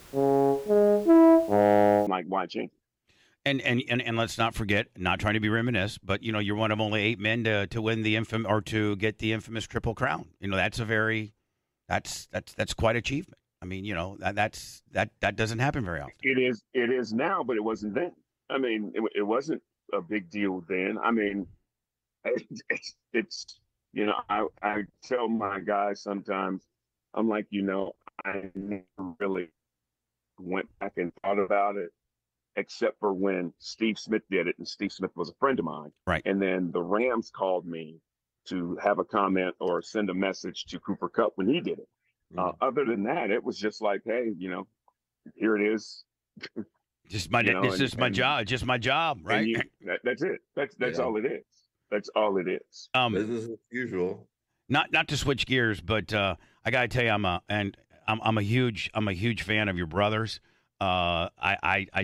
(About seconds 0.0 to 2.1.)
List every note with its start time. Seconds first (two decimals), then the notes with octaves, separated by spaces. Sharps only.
0.14 C#3
0.68 G#3
1.07 E4
1.50 G#2